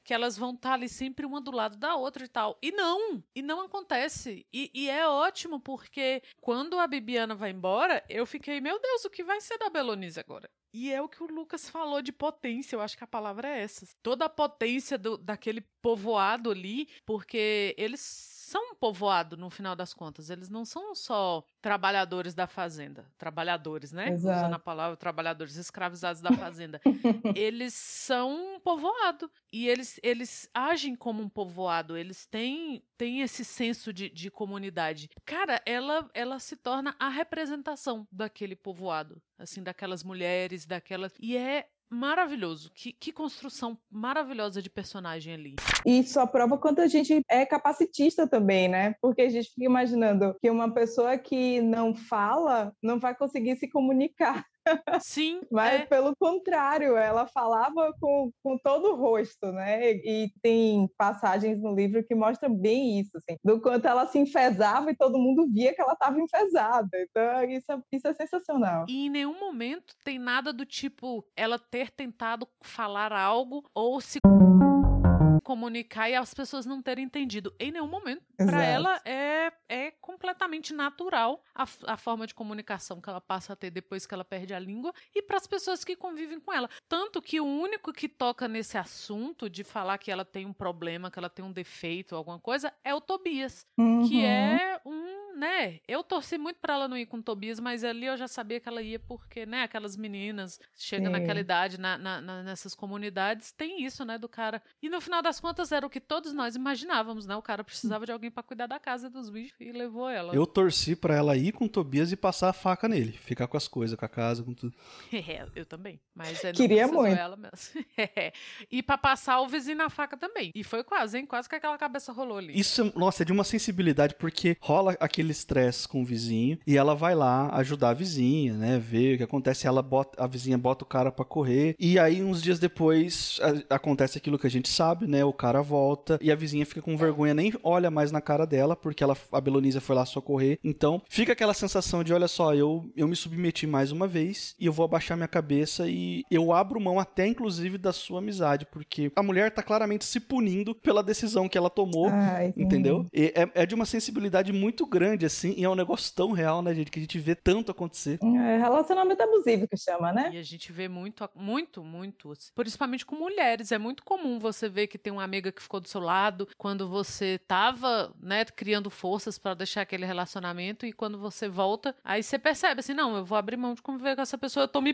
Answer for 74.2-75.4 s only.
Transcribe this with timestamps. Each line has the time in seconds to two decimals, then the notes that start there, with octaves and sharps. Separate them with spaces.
74.24 G3
74.40 F#3
74.61 C#4
74.83 F#1
75.04 F2
75.20 D#3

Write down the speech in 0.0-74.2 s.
Que elas vão estar ali sempre uma do lado da outra e tal. E não! E não acontece. E, e é ótimo, porque quando a Bibiana vai embora, eu fiquei, meu Deus, o que vai ser da Belonise agora? E é o que o Lucas falou de potência, eu acho que a palavra é essa. Toda a potência do, daquele povoado ali, porque eles são um povoado no final das contas. Eles não são só trabalhadores da fazenda, trabalhadores, né? Exato. Usando a palavra trabalhadores escravizados da fazenda. eles são um povoado e eles, eles agem como um povoado. Eles têm, têm esse senso de, de comunidade. Cara, ela, ela se torna a representação daquele povoado, assim, daquelas mulheres, daquelas. E é maravilhoso. Que, que construção maravilhosa de personagem ali. E só prova quanto a gente é capacitista também, né? Porque a gente fica imaginando que uma pessoa que não fala não vai conseguir se comunicar. Sim. Mas, é. pelo contrário, ela falava com, com todo o rosto, né? E tem passagens no livro que mostram bem isso, assim, do quanto ela se enfesava e todo mundo via que ela estava enfesada. Então, isso é, isso é sensacional. E em nenhum momento tem nada do tipo ela ter tentado falar algo ou se